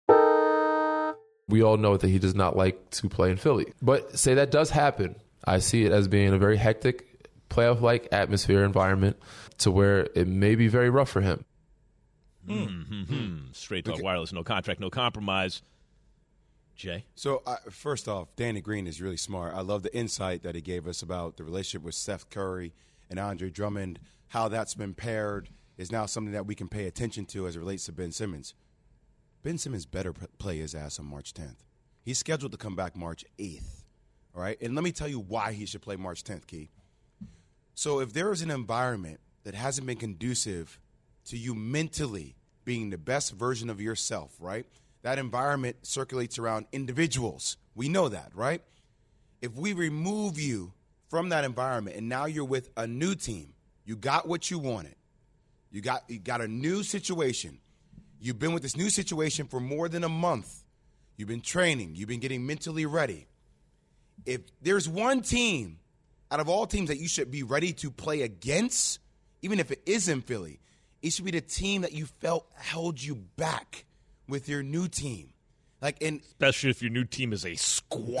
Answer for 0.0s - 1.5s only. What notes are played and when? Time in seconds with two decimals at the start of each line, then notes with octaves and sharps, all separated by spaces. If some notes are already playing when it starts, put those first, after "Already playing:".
0.09 D#4 A4 A#4 G5